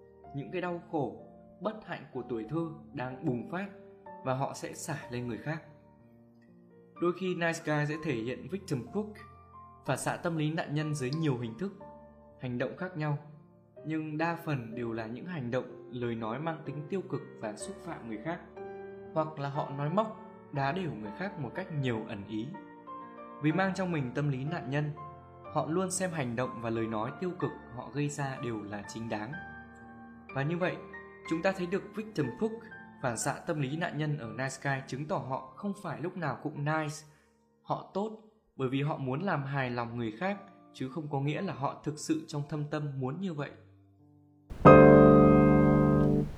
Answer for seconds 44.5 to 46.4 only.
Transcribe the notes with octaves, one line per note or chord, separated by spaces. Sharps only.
D2 D3 G3 A3 C5 D#6